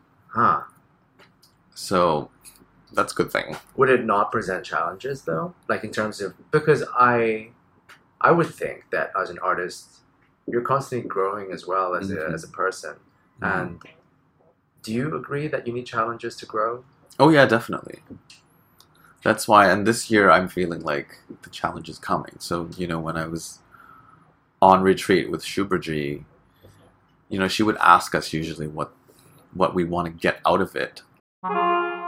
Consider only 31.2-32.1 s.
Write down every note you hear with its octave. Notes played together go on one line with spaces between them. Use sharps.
F#3
G#4
F4